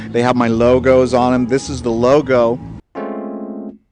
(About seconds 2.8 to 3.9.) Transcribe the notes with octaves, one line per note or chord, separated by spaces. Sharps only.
G#3 A3 C4 C#4 F4